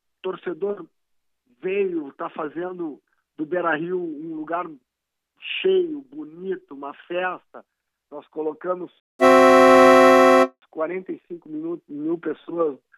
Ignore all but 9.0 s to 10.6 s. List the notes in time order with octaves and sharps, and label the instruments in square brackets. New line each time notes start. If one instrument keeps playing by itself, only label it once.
[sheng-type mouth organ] C4 F#4 E5